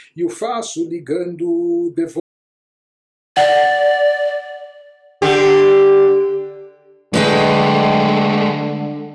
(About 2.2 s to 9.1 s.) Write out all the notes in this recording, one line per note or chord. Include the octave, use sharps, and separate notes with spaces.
D5 F#5
D3 G4
D3 G#3 A3 B4 D#5 G5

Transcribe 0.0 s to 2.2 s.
e o faço ligando